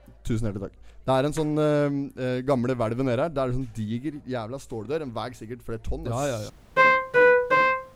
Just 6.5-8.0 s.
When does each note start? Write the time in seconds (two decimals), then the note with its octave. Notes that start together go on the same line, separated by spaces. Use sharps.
6.77 C5
7.14 B4
7.51 C5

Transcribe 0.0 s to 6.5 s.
Tusen hjertelig takk. Det er en sånn eh, gamle hvelvet nede her. Det er en sånn diger jævla ståldør. En veier sikkert flere tonn. Ja, ja, ja.